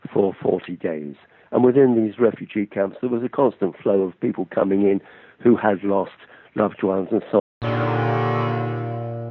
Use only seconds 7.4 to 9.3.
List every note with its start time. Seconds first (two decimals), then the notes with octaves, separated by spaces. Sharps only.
7.62 D#2 A#2 D3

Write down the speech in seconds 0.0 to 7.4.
for 40 days. And within these refugee camps, there was a constant flow of people coming in who had lost loved ones and so